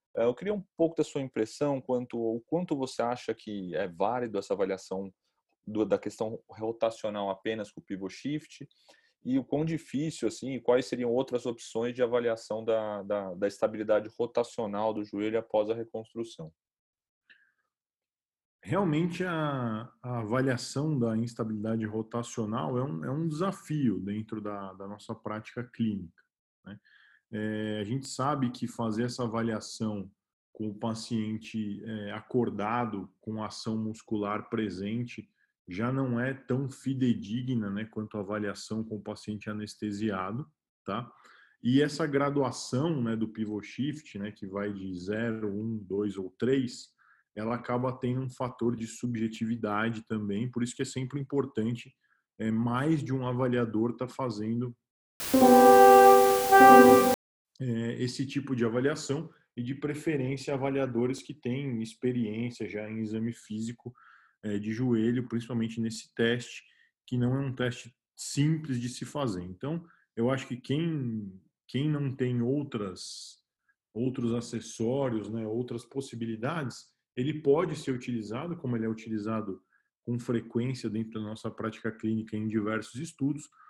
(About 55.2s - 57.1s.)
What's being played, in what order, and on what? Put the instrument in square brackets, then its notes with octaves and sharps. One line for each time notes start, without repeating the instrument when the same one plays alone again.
[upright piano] C4
[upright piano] B3 [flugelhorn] G4
[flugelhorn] G4
[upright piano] C4
B3
C4